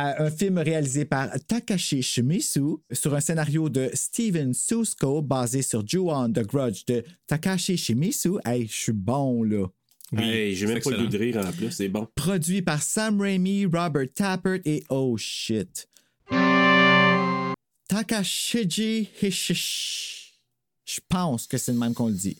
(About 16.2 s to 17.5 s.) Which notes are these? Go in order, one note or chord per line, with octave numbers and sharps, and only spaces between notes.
C3 F#3 G4 D5 C6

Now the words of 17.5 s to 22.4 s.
Takashiji Hishish. Je pense que c'est le même qu'on le dit.